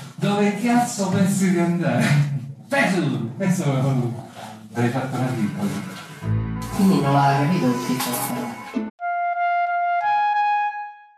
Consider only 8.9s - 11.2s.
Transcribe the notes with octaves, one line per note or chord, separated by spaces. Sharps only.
F5
F5
F5
G#5
G#5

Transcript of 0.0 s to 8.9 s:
Dove cazzo pensi di andare? Stai seduto, penso che Hai fatto una piccola. Quindi non l'ha capito il tipo.